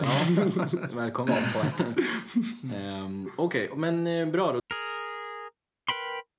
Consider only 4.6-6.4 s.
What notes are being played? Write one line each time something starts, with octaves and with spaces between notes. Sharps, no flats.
G#4 A#4
A#4 B4 G5 B5 C6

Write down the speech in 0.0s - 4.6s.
Ja. Välkommen på fighten. Um, Okej, men eh, bra då.